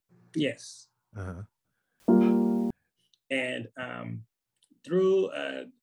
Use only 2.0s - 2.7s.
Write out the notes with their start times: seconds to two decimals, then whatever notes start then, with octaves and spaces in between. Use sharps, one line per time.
2.08 G3 A#3 F4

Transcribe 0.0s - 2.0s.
yes uh-huh.